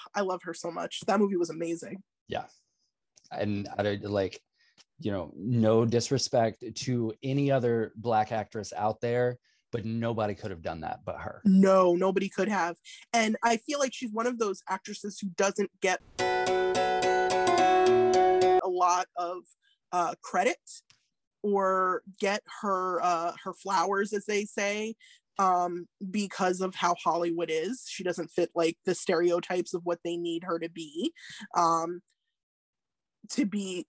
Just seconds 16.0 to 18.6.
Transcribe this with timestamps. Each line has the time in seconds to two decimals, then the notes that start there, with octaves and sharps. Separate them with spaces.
16.19 F#3 A4 B4
16.46 F#3 A4 B4
16.75 F#3 A4 B4
17.02 F#3 A4 B4
17.30 F#3 A4 B4
17.47 F4
17.58 F#3 E4 F#4
17.86 A#2
18.13 F#3
18.41 F#3